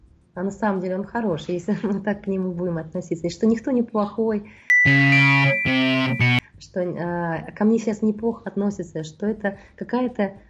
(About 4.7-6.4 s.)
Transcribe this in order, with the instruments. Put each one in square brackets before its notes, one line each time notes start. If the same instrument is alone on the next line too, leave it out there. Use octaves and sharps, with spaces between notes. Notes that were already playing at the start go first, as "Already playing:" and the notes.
Already playing: [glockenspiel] B6
[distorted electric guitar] C#3
[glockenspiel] D7
[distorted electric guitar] C3
[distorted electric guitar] B2 [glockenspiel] C#7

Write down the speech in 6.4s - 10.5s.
что а, ко мне сейчас неплохо относится, что это какая-то